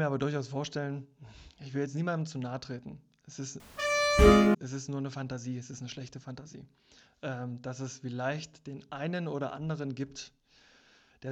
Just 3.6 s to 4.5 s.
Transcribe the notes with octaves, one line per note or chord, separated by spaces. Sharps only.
D5
G#3 C4 F4 G#4